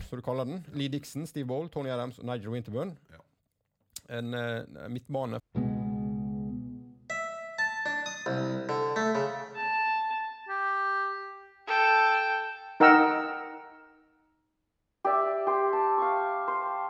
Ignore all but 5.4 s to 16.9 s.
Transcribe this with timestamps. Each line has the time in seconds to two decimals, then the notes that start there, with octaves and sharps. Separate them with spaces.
5.55 C#2 B2 G#3 B3
7.10 E5
7.59 A5
7.86 D4
8.06 D#6
8.26 C2
8.69 D3
8.96 A3
9.15 C#3
9.56 A5
10.49 G4
11.67 A4 G5
12.80 D#4 A#4 F#5 G5 E6
15.04 G4 D5 E5
15.47 G4 C5
15.73 A5
15.98 F5 C#6
16.48 C5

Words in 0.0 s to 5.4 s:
som du kaller den. Lee Dixon, Steve Ball, Tony Adams og Nigel Winterburn. Ja. En uh, midtbane